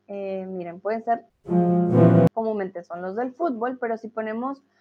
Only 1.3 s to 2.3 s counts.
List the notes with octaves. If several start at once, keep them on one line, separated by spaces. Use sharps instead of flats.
F3 F#3 G#3
A#2 E3 F3 G3 B3 C#4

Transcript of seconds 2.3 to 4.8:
comúnmente son los del fútbol, pero si ponemos